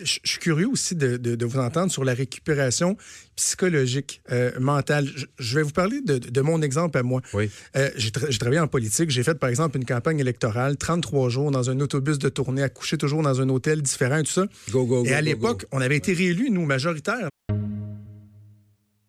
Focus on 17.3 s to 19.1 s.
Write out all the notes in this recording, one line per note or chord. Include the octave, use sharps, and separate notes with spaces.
G#2